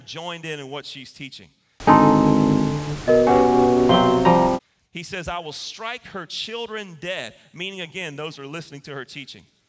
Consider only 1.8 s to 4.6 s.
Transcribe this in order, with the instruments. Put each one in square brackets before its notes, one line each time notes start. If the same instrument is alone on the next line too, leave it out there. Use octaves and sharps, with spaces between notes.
[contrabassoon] G#1 [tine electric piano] D3 [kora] D#4 G#4 A4 [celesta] G#5 A5 C6
[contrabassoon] B2 [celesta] A#4 D#5
[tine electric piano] C#4 F#4 G4 [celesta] B4 F#5 G#5
[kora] C3 F#3 C4 [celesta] F5 G7 [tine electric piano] C6
[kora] F3 G3 C5 [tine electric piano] A#5